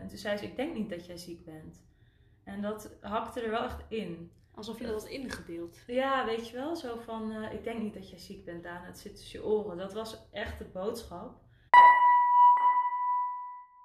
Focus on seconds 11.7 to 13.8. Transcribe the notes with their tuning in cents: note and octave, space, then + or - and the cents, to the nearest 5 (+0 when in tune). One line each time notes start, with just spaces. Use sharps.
B5 -15
B5 +0